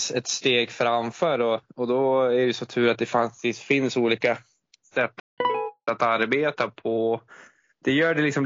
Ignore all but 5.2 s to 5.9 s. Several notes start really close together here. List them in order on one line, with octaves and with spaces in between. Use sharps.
B4 B5 A4 G#5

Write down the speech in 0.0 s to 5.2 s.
ett steg framför och, och då är det så tur att det faktiskt finns olika sätt